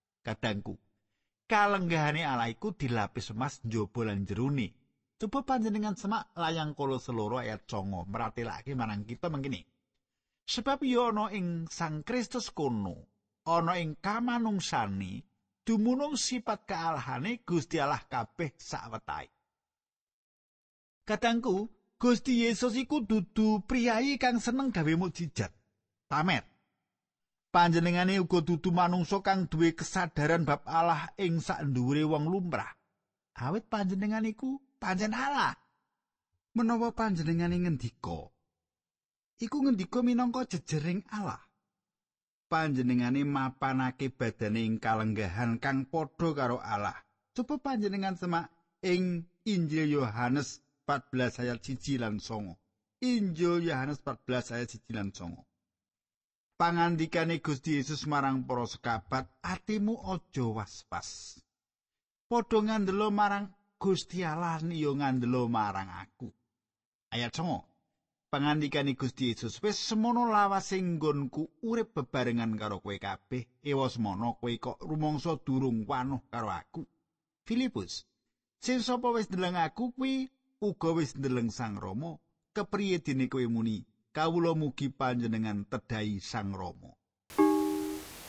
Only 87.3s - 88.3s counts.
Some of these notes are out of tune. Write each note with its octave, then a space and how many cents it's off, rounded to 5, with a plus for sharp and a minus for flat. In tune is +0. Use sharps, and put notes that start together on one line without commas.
D#4 -10 G4 +0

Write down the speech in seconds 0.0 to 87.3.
Kadangku, kalenggahane Allah iku dilapis emas njaba lan jerone. Coba panjenengan semak layang kolo seloro ayat congo meratelake marang kita mengkini. Sebab yo ana ing Sang Kristus kono, ana ing kamanungsani dumunung sifat kealahane Gusti Allah kabeh sawetahe. Kadangku, Gusti Yesus iku dudu priyayi kang seneng gawe mukjizat. Pamer. Panjenengane uga dudu manungsa kang duwe kesadaran bab Allah ing sak dhuwure wong lumrah. Awit panjenengan iku pancen Allah. Menawa panjenengane ngendika, iku ngendika minangka jejering Allah. Panjenengane mapanake badane ing kalenggahan kang padha karo Allah. Coba panjenengan semak ing Injil Yohanes 14 ayat 1 lan 9. Injil Yohanes 14 ayat 1 lan 9. Pangandikane Gusti Yesus marang para sekabat, atimu aja waspas. Padha ngandelo marang Gusti Allah yo ngandelo marang aku. Ayat 9. Pangandikane Gusti Yesus wis semono lawas sing nggonku urip bebarengan karo kowe kabeh. Ewa semono kowe kok rumangsa durung wanuh karo aku. Filipus. Sing sapa wis ndeleng aku kuwi uga wis ndeleng Sang Rama kepriye dene kowe muni kawula mugi panjenengan tedhai Sang Rama